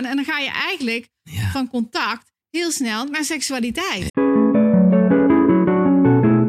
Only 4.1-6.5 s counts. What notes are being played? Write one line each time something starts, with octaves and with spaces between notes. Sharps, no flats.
C#4 G#4 B4
A3
A3 B4 D5
F#3
A3 A4 C#5
C#4 G#4 B4
A3 E4 G#4
F#3 E4
F#3 D4 F#4
C#4
B2 F#4 A4
A3 E4 G#4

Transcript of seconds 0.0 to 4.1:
En dan ga je eigenlijk Ja. van contact heel snel naar seksualiteit.